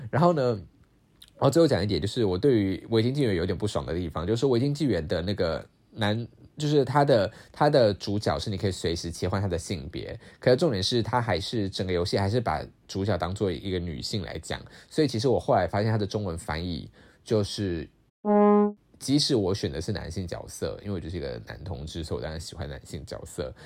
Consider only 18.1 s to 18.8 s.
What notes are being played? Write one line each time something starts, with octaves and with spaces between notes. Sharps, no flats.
G#3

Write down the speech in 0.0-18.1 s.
然后呢，然后最后讲一点，就是我对于《维京纪元》有点不爽的地方，就是《维京纪元》的那个男。就是他的他的主角是你可以随时切换他的性别，可是重点是他还是整个游戏还是把主角当做一个女性来讲，所以其实我后来发现他的中文翻译就是，